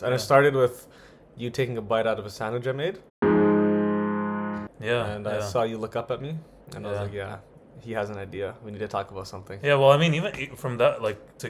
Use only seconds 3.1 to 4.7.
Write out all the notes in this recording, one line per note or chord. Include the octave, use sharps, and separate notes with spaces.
G#2 F3 G#3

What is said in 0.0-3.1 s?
And yeah. it started with you taking a bite out of a sandwich I made.